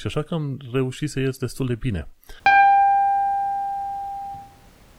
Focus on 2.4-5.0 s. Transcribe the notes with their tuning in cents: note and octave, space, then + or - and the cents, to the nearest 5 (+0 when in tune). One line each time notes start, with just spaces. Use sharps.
G5 +25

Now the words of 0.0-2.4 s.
Și așa că am reușit să ies destul de bine.